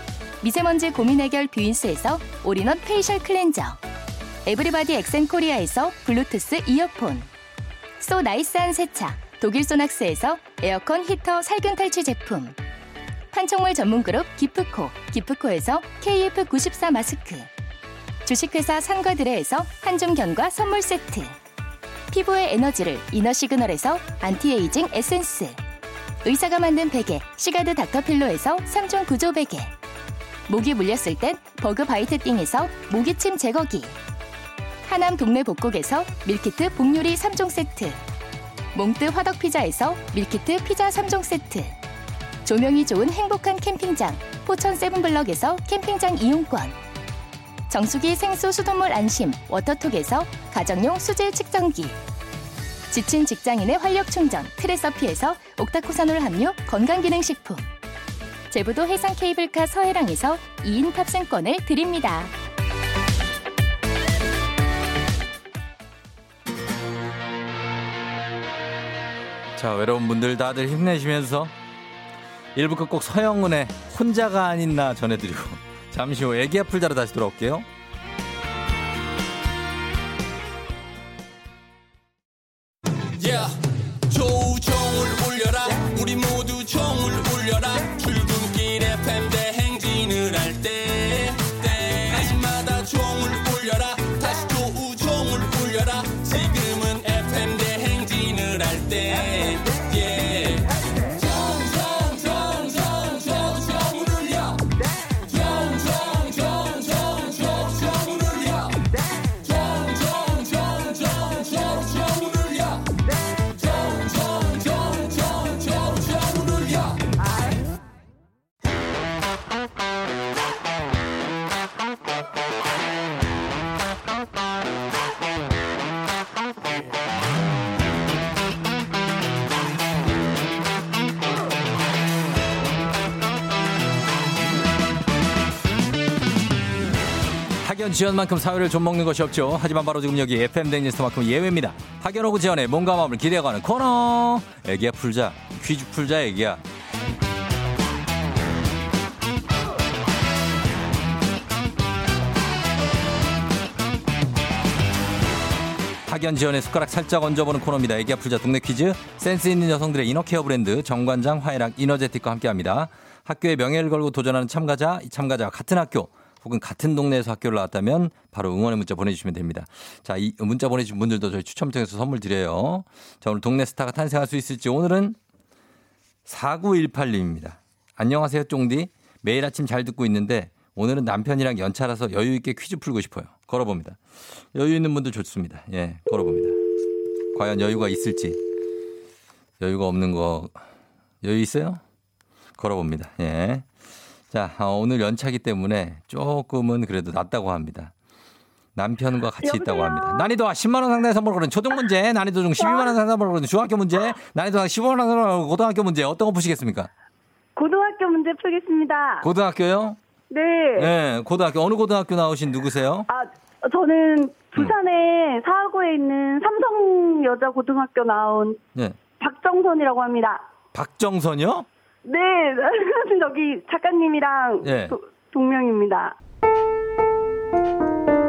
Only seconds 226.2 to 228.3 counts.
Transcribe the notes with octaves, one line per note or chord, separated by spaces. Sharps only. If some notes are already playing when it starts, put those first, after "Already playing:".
A4
A4
F4
D#4
D4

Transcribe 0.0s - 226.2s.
미세먼지 고민 해결 뷰인스에서 all-in-one facial cleanser. everybody 엑센코리아에서 블루투스 이어폰. so nice한 세차 독일 소낙스에서 에어컨 히터 살균 탈취 제품. 판촉물 전문 그룹 기프코 기프코에서 KF94 마스크. 주식회사 상과드레에서 한줌견과 선물 세트 피부의 에너지를 Inner Signal에서 anti-aging 에센스. 의사가 만든 베개 시가드 닥터필로에서 3종 구조 베개. 모기 물렸을 땐 Bug Bite Thing에서 모기침 제거기. 하남 동네 복국에서 meal kit 복요리 3종 세트. 몽뜨 화덕 피자에서 meal kit 피자 3종 세트. 조명이 좋은 행복한 캠핑장 포천 세븐블럭에서 캠핑장 이용권 정수기 생수 수돗물 안심 워터톡에서 가정용 수질 측정기. 지친 직장인의 활력 충전 트레서피에서 옥타코사놀 함유 건강기능식품. 제부도 해상 케이블카 서해랑에서 2인 탑승권을 드립니다. 자, 외로운 분들 다들 힘내시면서 1부 끝곡 서영은의 혼자가 아닌 나 전해드리고 잠시 후 애기 아플 자로 다시 돌아올게요. 지연만큼 사회를 좀 먹는 것이 없죠. 하지만 바로 지금 여기 FM 댕니스트만큼 예외입니다. 오고 지연의 몸과 마음을 기대어가는 코너. 애기야 풀자. 퀴즈 풀자 애기야. 학연 지연의 숟가락 살짝 얹어보는 코너입니다. 애기야 풀자 동네 퀴즈. 센스 있는 여성들의 이너케어 브랜드 정관장 화해락 이너제틱과 함께합니다. 학교의 명예를 걸고 도전하는 참가자, 이 참가자와 같은 학교 혹은 같은 동네에서 학교를 나왔다면 바로 응원의 문자 보내주시면 됩니다. 자, 이 문자 보내주신 분들도 저희 추첨 통해서 선물 드려요. 자, 오늘 동네 스타가 탄생할 수 있을지 오늘은 4918님입니다. 안녕하세요, 쫑디. 매일 아침 잘 듣고 있는데 오늘은 남편이랑 연차라서 여유 있게 퀴즈 풀고 싶어요. 걸어봅니다. 여유 있는 분들 좋습니다. 예, 걸어봅니다. 과연 여유가 있을지. 여유가 없는 거, 여유 있어요? 걸어봅니다. 예. 자, 아, 오늘 연차기 때문에 조금은 그래도 낫다고 합니다. 남편과 같이 있다고 합니다. 난이도 10만 원 상당의 선물을 거는 초등 문제, 난이도 중 12만 원 상당의 선물을 거는 중학교 문제, 난이도 15만 원 상당의 선물을 고등학교 문제, 어떤 거 푸시겠습니까? 고등학교 문제 풀겠습니다. 고등학교요? 네. 네, 고등학교. 어느 고등학교 나오신 누구세요? 아, 저는 부산에 사하구에 있는 삼성 여자 고등학교 나온 네. 박정선이라고 합니다. 박정선이요? 네, 저기 작가님이랑 예. 도- 동명입니다.